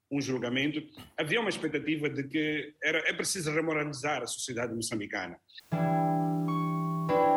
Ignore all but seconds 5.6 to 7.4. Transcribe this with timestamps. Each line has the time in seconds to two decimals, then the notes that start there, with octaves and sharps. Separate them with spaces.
5.72 E3 G3 D4 E4
6.48 C#6
7.09 E3 C4 D4 E4 G4 B4